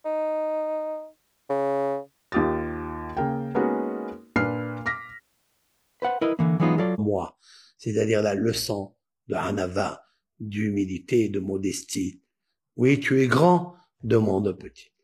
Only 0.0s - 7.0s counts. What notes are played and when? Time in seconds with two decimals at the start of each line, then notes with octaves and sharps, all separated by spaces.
0.05 D#4
1.50 C#3
2.32 D#2 F4 G4 D#6 A6
3.17 C#3 A#3 G5
3.55 G#3 A#3 B3 C#4 D#4 F#4
4.36 A#2 D4 B4 F6 C7
4.86 D6 F6 A#6 B6
6.02 B4 C5 F#5
6.21 E4 A#4 B4 D#5
6.39 D3 E3 A#3
6.60 E3 F#3 G#3 B3 D#4 F4
6.78 F#3 F4 A4 D5